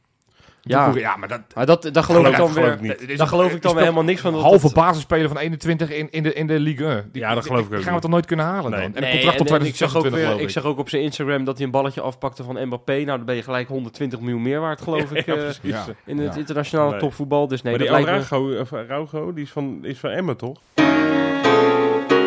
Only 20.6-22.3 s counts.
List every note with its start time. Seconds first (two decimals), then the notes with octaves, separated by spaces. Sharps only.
20.78 F#2 D#3 F#3 A#3 C#4 D#4
21.11 C#4
21.43 B2 G#3 C4 F4 A4
22.09 G#3 C#4 F#4 A#4